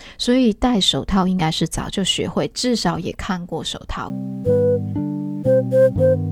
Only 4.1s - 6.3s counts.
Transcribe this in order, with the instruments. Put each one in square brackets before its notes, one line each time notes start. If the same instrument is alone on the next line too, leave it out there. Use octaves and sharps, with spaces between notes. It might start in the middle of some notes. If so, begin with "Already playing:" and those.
Already playing: [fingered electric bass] C3 G3 C4
[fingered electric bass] G#2 D#3 G3 B3 [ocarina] B4
[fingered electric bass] D3 G3 D4
[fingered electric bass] B2 G3 C4 [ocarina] C5
[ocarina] C5
[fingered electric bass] G2 D#3 B3 [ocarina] C5